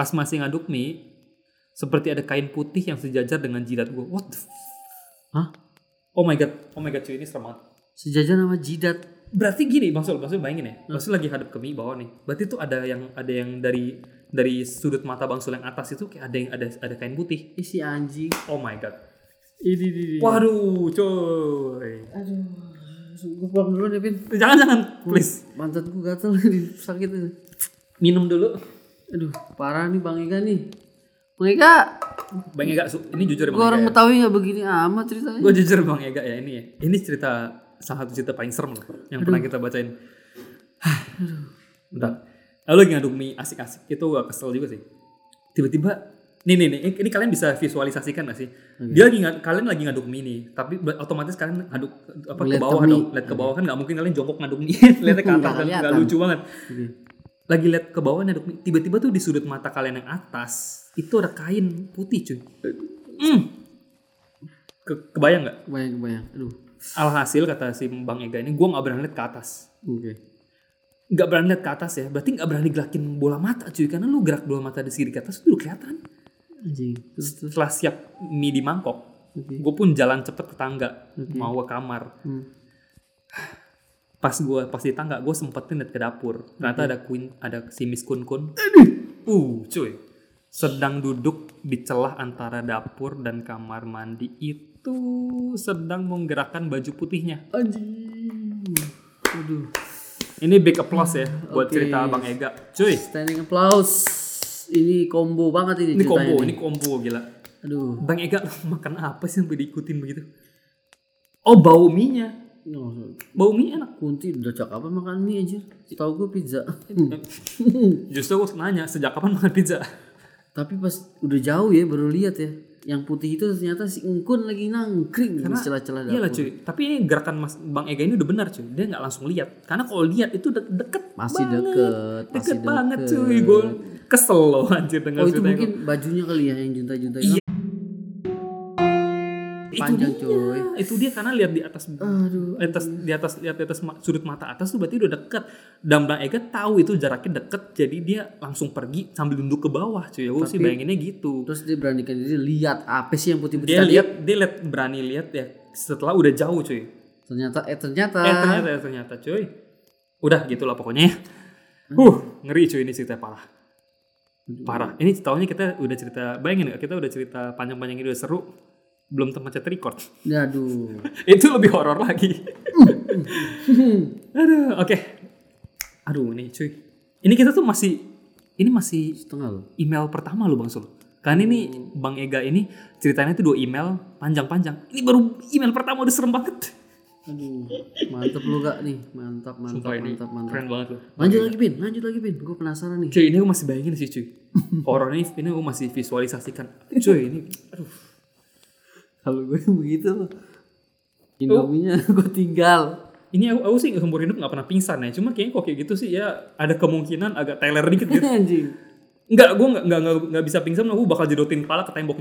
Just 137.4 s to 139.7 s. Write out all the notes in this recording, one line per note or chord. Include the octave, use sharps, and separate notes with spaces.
F3 G3 G#3
F#4
F3 F4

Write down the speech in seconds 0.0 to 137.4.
pas masih ngaduk mie seperti ada kain putih yang sejajar dengan jidat gue what the f- Hah? oh my god oh my god cuy ini serem banget Sejajar nama jidat. Berarti gini bang Sul, bang Sul bayangin ya bang Sul lagi hadap ke mie bawah nih berarti tuh ada yang ada yang dari dari sudut mata bang Sul yang atas itu kayak ada yang ada ada kain putih Isi anjing. oh my god Ini, ini, ini. waduh coy Aduh. Gue pulang dulu deh, Pin. jangan jangan please Pantat gue gatel nih, sakit ini. minum dulu Aduh, parah nih Bang Ega nih. Bang Ega, bang Ega ini jujur ya gue orang Ega Betawi gak begini amat ceritanya. gue jujur bang Ega ya ini ya ini cerita salah satu cerita paling serem loh yang pernah kita bacain Bentar. Lalu lagi ngaduk mie asik-asik itu gak kesel juga sih. Tiba-tiba nih nih nih ini kalian bisa visualisasikan gak sih? Dia lagi kalian lagi ngaduk mie nih, tapi otomatis kalian ngaduk apa ke Ngeliat ke bawah dong, lihat ke bawah kan nggak mungkin kalian jongkok ngaduk mie, lihatnya ke atas kan nggak lucu banget. Lagi lihat ke bawah ngaduk mie, tiba-tiba tuh di sudut mata kalian yang atas itu ada kain putih cuy. Hmm. Ke, kebayang nggak? Kebayang, kebayang. Aduh. Alhasil kata si Bang Ega ini, gue nggak berani lihat ke atas. Oke. nggak berani lihat ke atas ya. Berarti nggak berani gerakin bola mata cuy. Karena lu gerak bola mata di sini ke atas itu kelihatan. Anjing. Setelah siap mie di mangkok Oke. gue pun jalan cepet ke tangga mau ke kamar. Hmm. pas gue pas di tangga gue sempetin lihat ke dapur. Ternyata ada Queen ada si Miss Kun Kun. Uh cuy. Sedang duduk di celah antara dapur dan kamar mandi itu sedang menggerakkan baju putihnya Anjing. Aduh. ini big applause ya buat Oke. cerita Bang Ega cuy Standing applause. Ini combo banget ini ini combo nih. ini combo gila Aduh. Bang Ega makan apa sih sampai diikutin begitu? Oh bau mie-nya. Oh, Bau mie enak. Kunti udah cak apa makan mie aja. Tahu gue pizza. Justru gue nanya sejak kapan makan pizza? Tapi pas udah jauh ya baru lihat ya. Yang putih itu ternyata si Engkun lagi nangkring di celah-celah Iya lah dapur. cuy. Tapi ini gerakan Mas Bang Ega ini udah benar cuy. Dia nggak langsung lihat. Karena kalau lihat itu de- deket Masih banget. deket, Deket masih banget deket. cuy. Gue kesel loh anjir dengar Oh itu mungkin bajunya kali ya yang junta-junta itu Iya kan